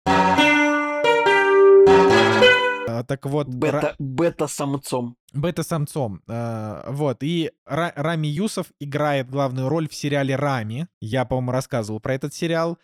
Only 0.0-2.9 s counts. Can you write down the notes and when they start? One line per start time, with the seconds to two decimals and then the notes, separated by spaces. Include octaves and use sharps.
0.06 F2
0.38 D4
1.04 A#4
1.26 G4
1.87 F2
2.10 G#2
2.42 B4